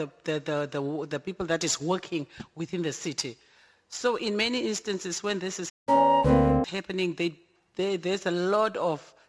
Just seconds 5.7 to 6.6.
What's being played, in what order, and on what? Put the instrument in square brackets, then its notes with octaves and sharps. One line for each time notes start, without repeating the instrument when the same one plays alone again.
[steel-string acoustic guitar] E2 C#4 [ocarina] A#5
[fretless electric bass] D2 [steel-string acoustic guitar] D3 A#3 [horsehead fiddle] C4 [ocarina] B4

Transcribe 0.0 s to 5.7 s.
the, the, the, the, the people that is working within the city? So in many instances when this is